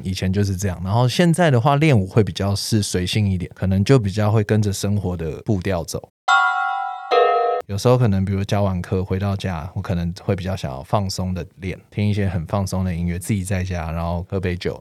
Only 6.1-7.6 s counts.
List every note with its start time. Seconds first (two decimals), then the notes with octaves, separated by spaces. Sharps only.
6.28 F#5 G5 B5 C#6 E6 F6
7.11 G#4 A#4 B4 D#5 F5 F#5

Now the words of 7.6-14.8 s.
有时候可能比如教完课回到家，我可能会比较想要放松的练，听一些很放松的音乐，自己在家，然后喝杯酒。